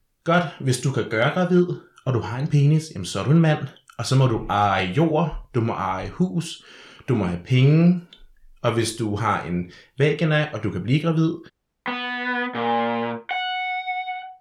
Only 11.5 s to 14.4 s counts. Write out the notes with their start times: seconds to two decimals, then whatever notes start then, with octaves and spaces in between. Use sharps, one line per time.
11.87 B3
12.55 A#2
13.31 F#5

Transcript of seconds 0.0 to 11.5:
godt, hvis du kan gøre gravid, og du har en penis, jamen så er du en mand. Og så må du eje jord, du må eje hus, du må have penge. Og hvis du har en vagina, og du kan blive gravid,